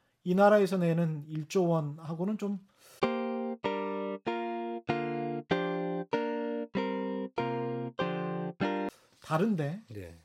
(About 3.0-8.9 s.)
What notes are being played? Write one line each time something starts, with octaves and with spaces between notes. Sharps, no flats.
A#3 G4 C5
G3 D4 A#4
A#3 F4 A#4
D3 A#3 F4
F3 D4 G4 C5
A#3 D4 A#4
G3 C4 A#4
C3 A#3 F4 A#4
D3 F3 D4 G4 C5
G3 D4 F4 A#4